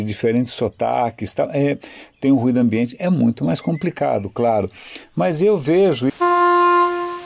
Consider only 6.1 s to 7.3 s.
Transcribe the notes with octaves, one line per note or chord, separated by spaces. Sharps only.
F4